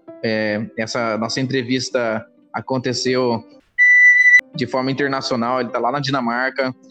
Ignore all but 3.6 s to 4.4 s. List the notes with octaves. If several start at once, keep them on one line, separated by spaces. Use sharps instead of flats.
B6